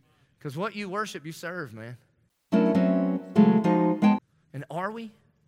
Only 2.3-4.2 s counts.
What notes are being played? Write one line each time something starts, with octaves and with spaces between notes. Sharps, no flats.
F#3 A3 C#4 D4 E4 A#4
F#3 C4 C#4 B4 C5 E5
C#3 E3 F#3 G#3 A3
F3 G#3 D#4 F#4
G#3 B3 C#5 G5 A5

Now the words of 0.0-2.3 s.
Because what you worship, you serve, man.